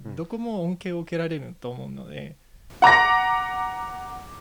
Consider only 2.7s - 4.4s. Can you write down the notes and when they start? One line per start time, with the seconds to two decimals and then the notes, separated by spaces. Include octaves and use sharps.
2.82 F#5 A#5 D6 A#6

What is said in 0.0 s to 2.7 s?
どこも恩恵を受けられると思うので、